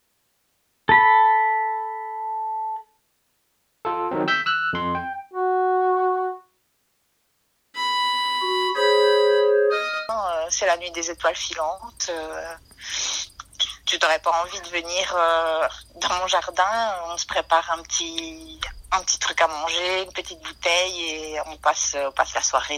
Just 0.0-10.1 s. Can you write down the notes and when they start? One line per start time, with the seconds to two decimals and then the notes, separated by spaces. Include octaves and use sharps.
0.89 A4 B5
3.85 F4 A4
4.11 D#3 F#3 C4
4.28 E6 G6 B6
4.46 E6 F#6
4.73 F2 C6
4.95 G5
5.33 F#4
7.75 B5
8.41 F#4
8.75 G#4 C5 C#5 B5
9.71 D#5 F6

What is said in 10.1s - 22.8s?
euh, c'est la nuit des étoiles filantes tu n'aurais pas envie de venir euh, dans mon jardin? On se prépare un petit, un petit truc à manger, une petite bouteille et on passe, on passe la soirée